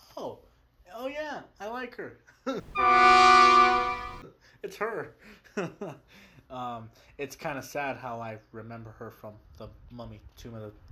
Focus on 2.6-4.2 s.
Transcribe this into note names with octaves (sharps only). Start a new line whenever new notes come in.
B3 F4 F#4 D6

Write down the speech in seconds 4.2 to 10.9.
it's her. um, it's kind of sad how I remember her from the Mummy Tomb of the